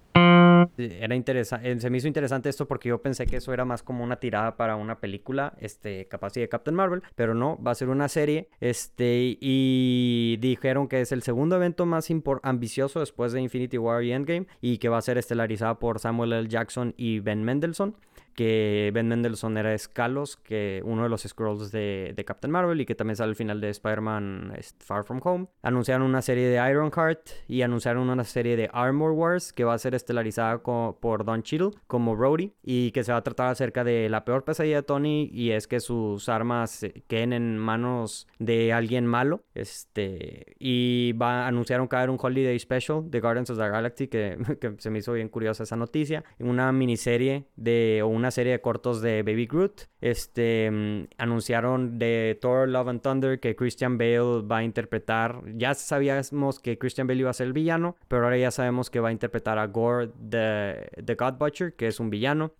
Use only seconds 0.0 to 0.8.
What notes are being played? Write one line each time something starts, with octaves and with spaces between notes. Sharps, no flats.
F3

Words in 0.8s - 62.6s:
era interesante, eh, se me hizo interesante esto porque yo pensé que eso era más como una tirada para una película, este, capaz de Captain Marvel, pero no, va a ser una serie, este, y dijeron que es el segundo evento más ambicioso después de Infinity War y Endgame, y que va a ser estelarizada por Samuel L. Jackson y Ben Mendelsohn que Ben Mendelsohn era Scalos, que uno de los Scrolls de, Captain Marvel y que también sale al final de Spider-Man Far From Home. Anunciaron una serie de Ironheart y anunciaron una serie de Armor Wars que va a ser estelarizada por Don Cheadle como Brody y que se va a tratar acerca de la peor pesadilla de Tony y es que sus armas queden en manos de alguien malo. Este, y va, anunciaron que va a haber un Holiday Special de Guardians of the Galaxy que, que se me hizo bien curiosa esa noticia. Una miniserie de una una serie de cortos de Baby Groot. Este, mm, anunciaron de Thor Love and Thunder que Christian Bale va a interpretar. Ya sabíamos que Christian Bale iba a ser el villano, pero ahora ya sabemos que va a interpretar a Gore the, the God Butcher, que es un villano.